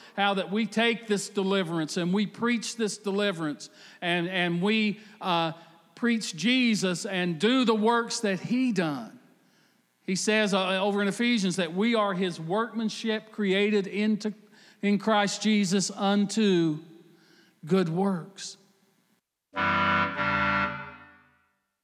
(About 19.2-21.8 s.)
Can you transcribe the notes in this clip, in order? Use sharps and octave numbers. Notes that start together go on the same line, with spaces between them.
F#2 E3 G3 B3 E4
E2 C#3 G3 D4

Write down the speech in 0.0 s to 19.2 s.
How that we take this deliverance and we preach this deliverance and, and we uh, preach Jesus and do the works that He done. He says uh, over in Ephesians that we are His workmanship created into, in Christ Jesus unto good works.